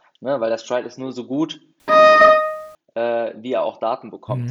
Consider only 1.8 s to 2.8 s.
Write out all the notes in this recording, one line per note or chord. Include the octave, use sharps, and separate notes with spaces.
D#5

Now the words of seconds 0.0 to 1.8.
ne, weil der Stride ist nur so gut,